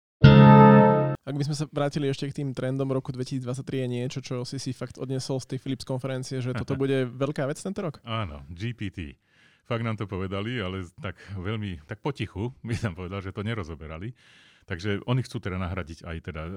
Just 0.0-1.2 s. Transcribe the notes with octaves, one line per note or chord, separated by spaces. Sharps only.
C#3 F3 G#3 D#4 A4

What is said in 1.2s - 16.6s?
Ak by sme sa vrátili ešte k tým trendom roku 2023, je niečo, čo si si fakt odnesol z tej Philips konferencie, že toto bude veľká vec tento rok? Áno, GPT. Fakt nám to povedali, ale tak veľmi, tak potichu by som povedal, že to nerozoberali. Takže oni chcú teda nahradiť aj teda